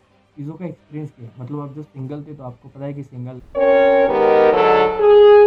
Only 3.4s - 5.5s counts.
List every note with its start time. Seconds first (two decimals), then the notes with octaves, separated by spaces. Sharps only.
3.56 C4 C#4 A#4 C#5
4.07 D#3 G#3 B3 G4 A#4
4.51 G#2 D3 F#3 A4
4.99 G#4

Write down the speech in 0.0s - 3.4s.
चीज़ों का एक्सपीरियंस किया। मतलब आप जो सिंगल थे तो आपको पता है कि सिंगल